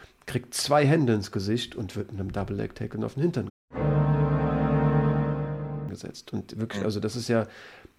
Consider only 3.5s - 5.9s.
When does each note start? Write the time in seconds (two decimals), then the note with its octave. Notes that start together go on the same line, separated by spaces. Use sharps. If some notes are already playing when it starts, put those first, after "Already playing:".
3.73 C2 A#2 D3 D#3 A3 C4